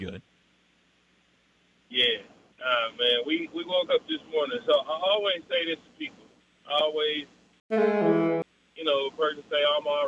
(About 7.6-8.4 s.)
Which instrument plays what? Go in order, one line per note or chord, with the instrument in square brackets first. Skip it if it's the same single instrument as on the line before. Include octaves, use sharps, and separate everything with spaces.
[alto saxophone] A3
G#3
E3